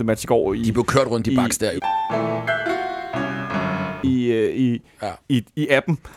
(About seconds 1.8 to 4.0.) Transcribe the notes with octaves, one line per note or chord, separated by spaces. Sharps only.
G5 A5
A#2 E3 A3
E5 F#6 G6 C7
F4 F#4
C2 C#4
G1 F#2